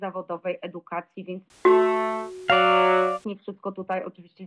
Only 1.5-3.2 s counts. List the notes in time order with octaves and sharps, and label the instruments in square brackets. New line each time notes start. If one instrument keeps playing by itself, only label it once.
[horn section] A3 [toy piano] F#4
[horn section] F#3 [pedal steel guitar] D5 F5